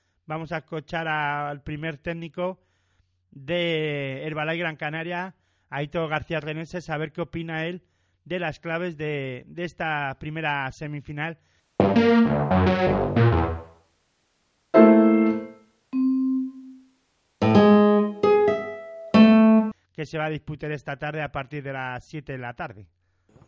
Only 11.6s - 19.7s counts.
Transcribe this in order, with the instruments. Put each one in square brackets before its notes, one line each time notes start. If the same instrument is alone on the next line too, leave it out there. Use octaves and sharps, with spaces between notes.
[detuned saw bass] G2
A#3
D2
F#2
F#3
G1
A#2
E2
[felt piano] A3 A#3 E4 A4 C5 E5
[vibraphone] C4
[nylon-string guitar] A2
G#3
G#4
E5
A3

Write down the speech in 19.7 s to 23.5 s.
que se va a disputar esta tarde a partir de las 7 de la tarde.